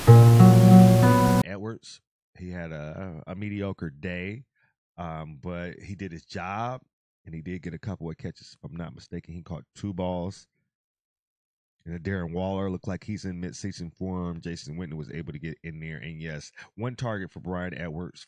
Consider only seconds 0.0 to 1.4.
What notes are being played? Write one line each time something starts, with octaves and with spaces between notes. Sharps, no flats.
A#2
F#3
F#3
B3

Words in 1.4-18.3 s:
Edwards. He had a, a mediocre day um, but he did his job and he did get a couple of catches, if I'm not mistaken. He caught two balls. And Darren Waller looked like he's in mid-season form. Jason Witten was able to get in there, and yes, one target for Bryan Edwards